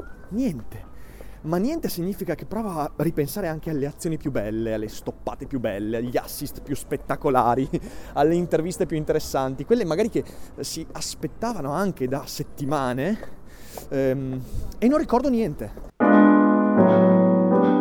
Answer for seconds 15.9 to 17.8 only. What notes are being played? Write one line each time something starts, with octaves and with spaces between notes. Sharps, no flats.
G#3 B3 D4 F4
A2 F#3 B3
B3 D4 G4 B4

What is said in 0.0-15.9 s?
niente ma niente significa che prova a ripensare anche alle azioni più belle, alle stoppate più belle, agli assist più spettacolari, alle interviste più interessanti, quelle magari che si aspettavano anche da settimane. Ehm, e non ricordo niente,